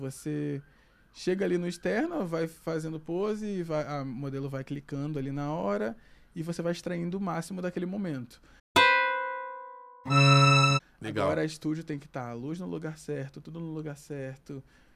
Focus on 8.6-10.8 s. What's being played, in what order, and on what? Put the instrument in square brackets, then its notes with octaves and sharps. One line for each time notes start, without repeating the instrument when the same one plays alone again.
[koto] B4 C5
[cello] C#3 [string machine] E6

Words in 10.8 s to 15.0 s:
Legal. Agora, estúdio tem que estar a luz no lugar certo, tudo no lugar certo.